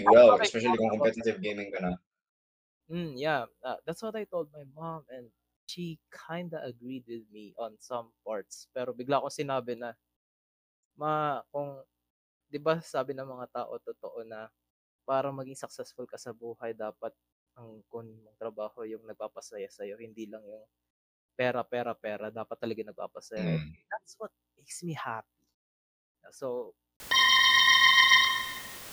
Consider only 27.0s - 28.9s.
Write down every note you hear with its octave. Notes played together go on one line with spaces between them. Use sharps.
C6 A#6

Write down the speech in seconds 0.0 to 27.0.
well, especially kung competitive gaming ka na. Mm, yeah, uh, that's what I told my mom and she kinda agreed with me on some parts. Pero bigla ko sinabi na, ma, kung, di ba sabi ng mga tao totoo na para maging successful ka sa buhay, dapat ang kunin mong trabaho yung nagpapasaya sa'yo, hindi lang yung pera, pera, pera. Dapat talaga nagpapasaya. Mm. That's what makes me happy. So,